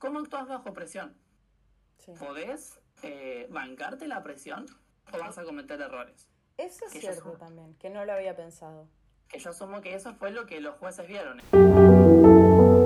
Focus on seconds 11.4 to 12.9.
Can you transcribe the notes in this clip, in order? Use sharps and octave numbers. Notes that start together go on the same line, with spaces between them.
F#2 G4
F#2
G4
B3
E3
F#2 A4
F#2
B3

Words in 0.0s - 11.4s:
¿Cómo actúas bajo presión? Sí. ¿Podés eh, bancarte la presión o vas a cometer errores? Eso es que cierto también, que no lo había pensado. Que yo asumo que eso fue lo que los jueces vieron.